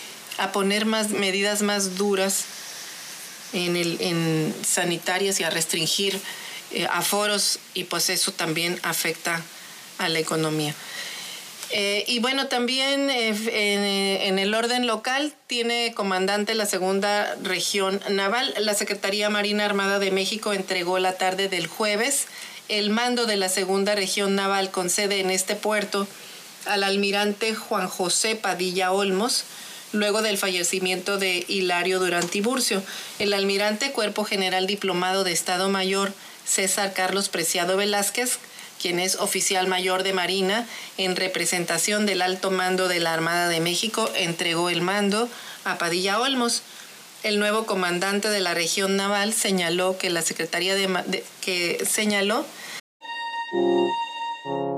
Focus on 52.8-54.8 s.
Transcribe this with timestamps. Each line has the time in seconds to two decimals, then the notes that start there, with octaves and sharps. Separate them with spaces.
53.06 A#5
53.52 C3 G3 C#4 F4 A#5
54.45 C#3 F3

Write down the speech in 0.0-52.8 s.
poner más medidas más duras en, el, en sanitarias y a restringir eh, aforos y pues eso también afecta a la economía. Eh, y bueno, también eh, en, el orden local tiene comandante la segunda región naval. La Secretaría Marina Armada de México entregó la tarde del jueves el mando de la segunda región naval con sede en este puerto al almirante Juan José Padilla Olmos, luego del fallecimiento de Hilario Durán Tiburcio. El almirante Cuerpo General Diplomado de Estado Mayor César Carlos Preciado Velázquez, quien es oficial mayor de Marina en representación del alto mando de la Armada de México, entregó el mando a Padilla Olmos. El nuevo comandante de la región naval señaló que la Secretaría de, que señaló